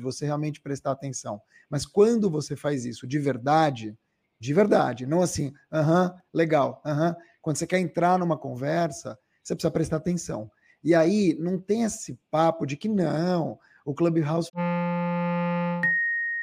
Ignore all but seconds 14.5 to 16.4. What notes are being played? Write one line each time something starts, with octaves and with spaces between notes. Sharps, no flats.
F3
A#6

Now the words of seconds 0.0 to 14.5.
você realmente prestar atenção. Mas quando você faz isso de verdade, de verdade, não assim, aham, legal, aham. Quando você quer entrar numa conversa, você precisa prestar atenção. E aí não tem esse papo de que não, o Clubhouse